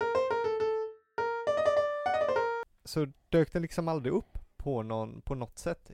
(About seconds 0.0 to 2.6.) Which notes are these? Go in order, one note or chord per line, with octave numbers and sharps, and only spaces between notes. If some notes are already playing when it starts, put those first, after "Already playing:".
A#4
C5
A#4
A4
A4
A#4
D5
D#5
D5
D5
F#5
D#5
D5
C5
A#4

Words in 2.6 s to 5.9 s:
så dök den liksom aldrig upp på på, någon, på något sätt.